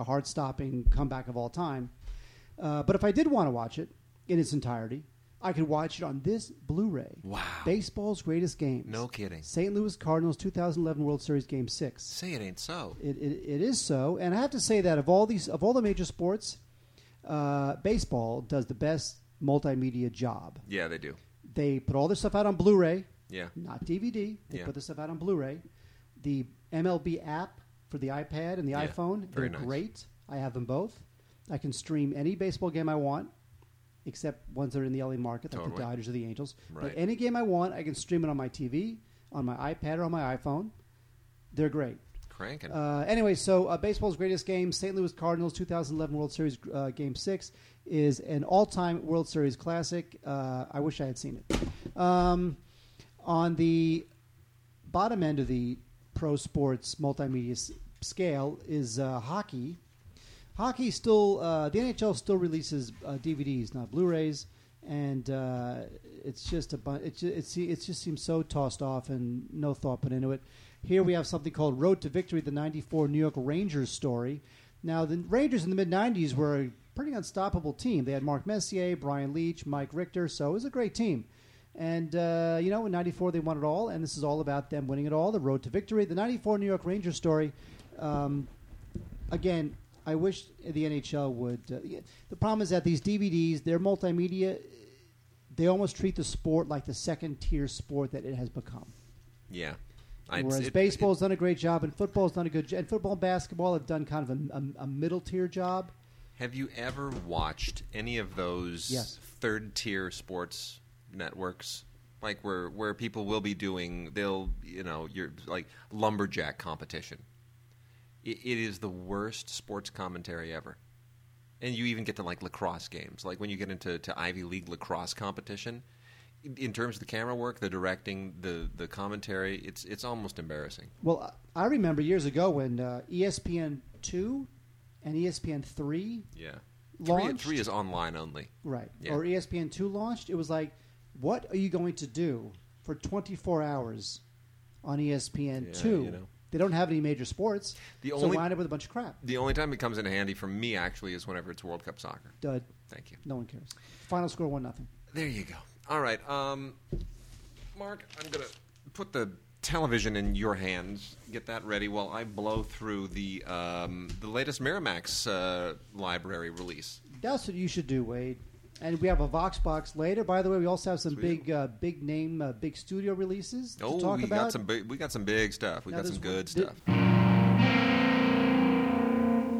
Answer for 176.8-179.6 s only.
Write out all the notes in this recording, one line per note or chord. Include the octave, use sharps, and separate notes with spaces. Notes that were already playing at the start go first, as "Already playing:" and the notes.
F#2 A#2
A#3 C4